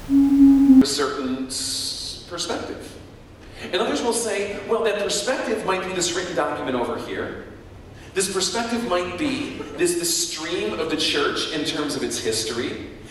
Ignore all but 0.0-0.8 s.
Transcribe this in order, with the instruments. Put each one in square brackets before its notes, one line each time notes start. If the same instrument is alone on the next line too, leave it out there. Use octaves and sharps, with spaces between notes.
[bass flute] C#4
C#4
C4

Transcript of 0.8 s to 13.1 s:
a certain perspective. And others will say, well, that perspective might be this written document over here. This perspective might be this, this stream of the church in terms of its history.